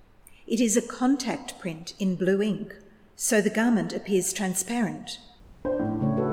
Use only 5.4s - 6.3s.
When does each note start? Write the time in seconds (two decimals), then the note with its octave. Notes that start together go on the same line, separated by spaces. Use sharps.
5.65 D4 C5
5.80 A2
6.01 C#3 A3 C#5
6.17 F#4 A4 B4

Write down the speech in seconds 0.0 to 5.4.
It is a contact print in blue ink, so the garment appears transparent,